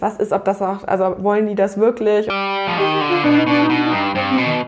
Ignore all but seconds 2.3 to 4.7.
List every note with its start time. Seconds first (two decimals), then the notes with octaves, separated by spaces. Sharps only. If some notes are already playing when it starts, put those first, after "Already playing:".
Already playing: G3
2.68 F3
2.78 D#3 G4
2.94 G4
3.01 D3
3.09 F4
3.24 B2 D4
3.36 D#4
3.47 B2 D4
3.62 D#4
3.69 B2
3.75 D4
3.86 D#4
3.92 G2
4.00 D4
4.15 G2 C4
4.31 C4
4.37 B2
4.46 D#3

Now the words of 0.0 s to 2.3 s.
was ist, ob das auch, also wollen die das wirklich